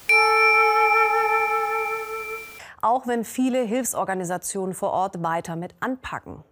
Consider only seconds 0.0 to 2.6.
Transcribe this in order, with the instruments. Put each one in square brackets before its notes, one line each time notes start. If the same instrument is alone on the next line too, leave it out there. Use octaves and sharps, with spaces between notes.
[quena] A4 [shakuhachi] G#5 [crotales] D7